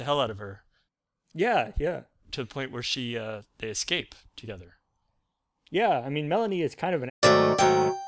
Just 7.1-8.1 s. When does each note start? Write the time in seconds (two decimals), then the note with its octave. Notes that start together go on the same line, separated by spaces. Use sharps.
7.23 G#2 D#3 F#3 A3 D5
7.58 G#2 D#3 F#3 A3 G5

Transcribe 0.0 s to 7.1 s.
hell out of her yeah, yeah. to the point where she uh, they escape together. Yeah, I mean Melanie is kind of an